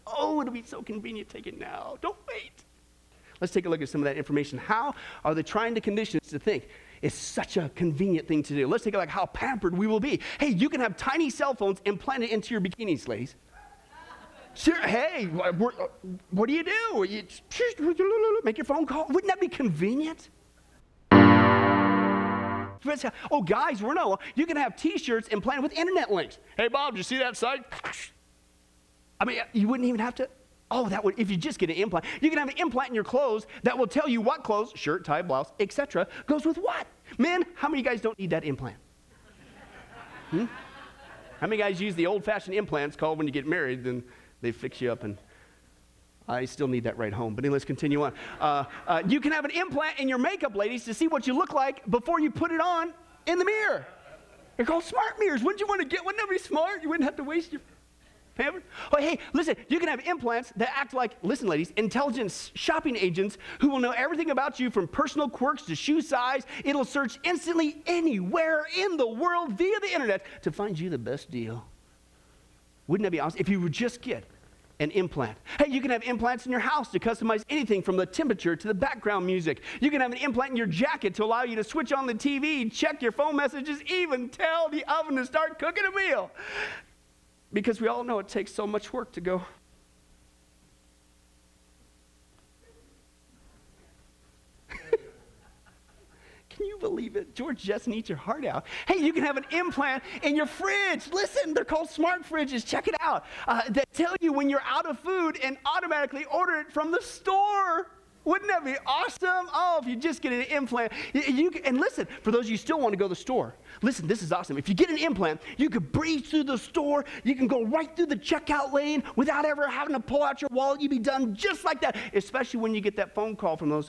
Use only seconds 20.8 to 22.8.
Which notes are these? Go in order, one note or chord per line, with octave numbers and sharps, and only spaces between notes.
G2 A#2 D4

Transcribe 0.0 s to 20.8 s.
Oh, it'll be so convenient, take it now. Don't wait. Let's take a look at some of that information. How are they trying to condition us to think it's such a convenient thing to do? Let's take a look at how pampered we will be. Hey, you can have tiny cell phones implanted into your bikinis, ladies. Sure, hey, what do you do? You make your phone call. Wouldn't that be convenient?